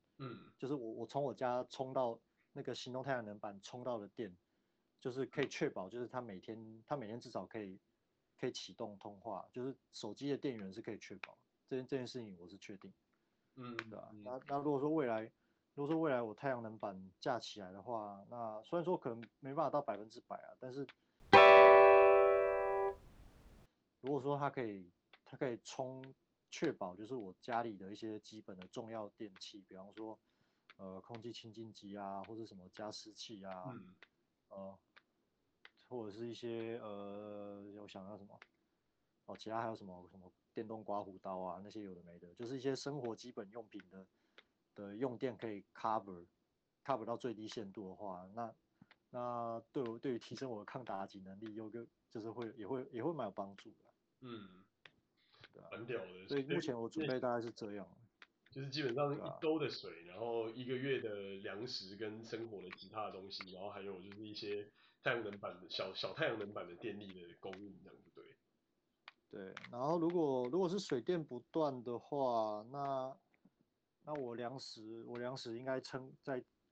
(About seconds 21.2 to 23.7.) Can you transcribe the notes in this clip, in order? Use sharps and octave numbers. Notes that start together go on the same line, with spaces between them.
G4 B4 C#5 D5 E5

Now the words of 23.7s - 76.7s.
如果说它可以，它可以充确保，就是我家里的一些基本的重要电器，比方说呃空气清净机啊，或者什么加湿器啊，嗯，呃，或者是一些呃，我想要什么，哦，其他还有什么什么。电动刮胡刀啊，那些有的没的，就是一些生活基本用品的 的用电可以 cover cover 到最低限度的话，那 那对我对于提升我的抗打击能力，有个就是会也会也会蛮有帮助的。嗯，对啊，很屌的。所以目前我准备大概是这样，就是基本上一兜的水，然后一个月的粮食跟生活的其他的东西，然后还有就是一些太阳能板的小小太阳能板的电力的供应，这样子对。对，然后如果如果是水电不断的话，那那我粮食我粮食应该撑在，